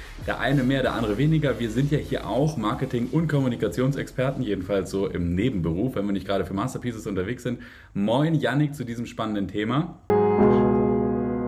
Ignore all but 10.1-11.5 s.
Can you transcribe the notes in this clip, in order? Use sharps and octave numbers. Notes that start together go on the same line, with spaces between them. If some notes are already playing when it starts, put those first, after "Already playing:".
Already playing: G#2 F#3 G#4
C#2 B2 G#3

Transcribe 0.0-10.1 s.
Der eine mehr, der andere weniger. Wir sind ja hier auch Marketing- und Kommunikationsexperten, jedenfalls so im Nebenberuf, wenn wir nicht gerade für Masterpieces unterwegs sind. Moin Yannick zu diesem spannenden Thema.